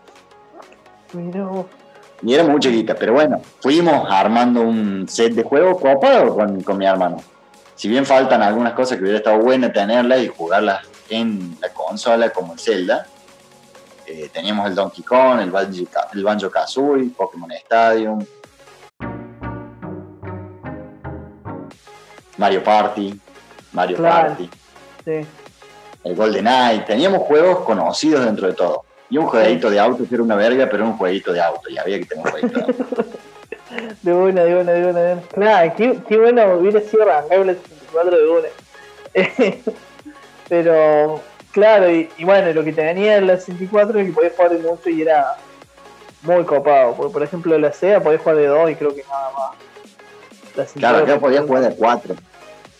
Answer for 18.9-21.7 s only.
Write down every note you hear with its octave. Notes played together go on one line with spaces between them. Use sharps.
C2 A#2 F#3 A#3 D4
C2 A#2 F#3 A#3 D4
G2 D#3 F#3
G2 D#3 F#3
E2 C3 D#3 G#3 C4
E2 C3 D#3 G#3 C4
G#2 D#3 F#3 A#3 C#4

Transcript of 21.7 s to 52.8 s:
Mario Party, Mario Claro. Party, Sí. el Golden Eye. Teníamos juegos conocidos dentro de todo. Y un jueguito de auto que era una verga, pero era un jueguito de auto y había que tener un jueguito de auto. De buena, de buena, de buena, de. Claro, qué, qué bueno hubiera sido arrancar la 64 de buena. Pero, claro, y, y bueno, lo que tenía en la 64 es que podías jugar de mucho y era muy copado. Porque, por ejemplo, la SEA podías jugar de 2 y creo que nada más. La Claro, 64 acá podía jugar de 4.